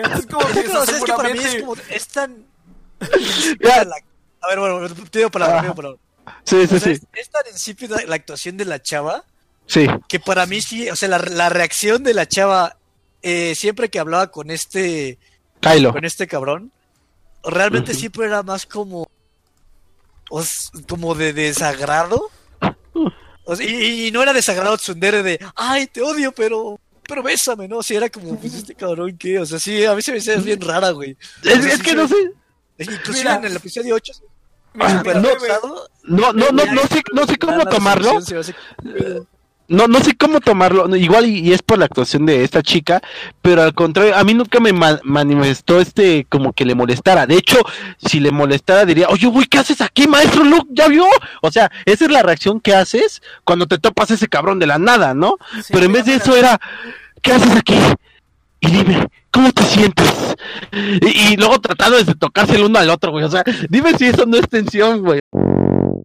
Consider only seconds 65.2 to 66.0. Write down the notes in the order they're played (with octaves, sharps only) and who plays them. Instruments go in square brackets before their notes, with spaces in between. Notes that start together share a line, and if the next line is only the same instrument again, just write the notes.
[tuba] F#1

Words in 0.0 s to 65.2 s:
Así es como No, piensa o sea, es que para mí es como. Es tan. La- a ver, bueno, te digo palabra, digo palabra. Sí, sí, O sea, sí. es, es tan insípida la actuación de la chava Sí. que para mí sí, o sea, la, la reacción de la chava eh, siempre que hablaba con este Kylo. con este cabrón, realmente siempre era más como os- como de desagrado. O sea, y, y no era desagrado tsundere de, ay, te odio, pero pero bésame, ¿no? O sea, era como, pues este cabrón, ¿qué? O sea, sí, a mí se me hacía bien rara, güey. Es, O sea, es sí que se- no sé. Inclusive Mira. en el episodio 8, Mira, super mira, forzado, No, no, no, no sé, no sé cómo tomarlo. No, no sé cómo tomarlo. no, Igual y, y es por la actuación de esta chica, pero al contrario, a mí nunca me ma- manifestó este como que le molestara. De hecho, si le molestara diría, oye, güey, ¿qué haces aquí, maestro Luke? ¿Ya vio? O sea, esa es la reacción que haces cuando te topas ese cabrón de la nada, ¿no? Sí, pero en vez de eso era, ¿qué haces aquí? Y dime, ¿cómo te sientes? Y, y luego tratando de tocarse el uno al otro, güey. O sea, dime si eso no es tensión, güey.